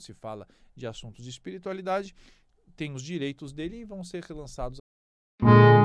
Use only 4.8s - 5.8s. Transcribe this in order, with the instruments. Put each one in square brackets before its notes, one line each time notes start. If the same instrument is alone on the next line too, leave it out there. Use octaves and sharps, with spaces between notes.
[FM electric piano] A#2 D3 [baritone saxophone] G#3